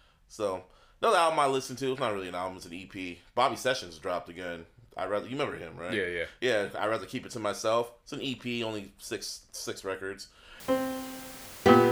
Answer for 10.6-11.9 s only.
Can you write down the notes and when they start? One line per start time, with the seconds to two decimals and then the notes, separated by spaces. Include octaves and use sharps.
10.68 C4
11.66 A#2 B3 G4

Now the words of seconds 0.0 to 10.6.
So another album I listened to. It's not really an album; it's an EP. Bobby Sessions dropped again. I rather you remember him, right? Yeah, yeah. Yeah, I'd rather keep it to myself. It's an EP, only six six records.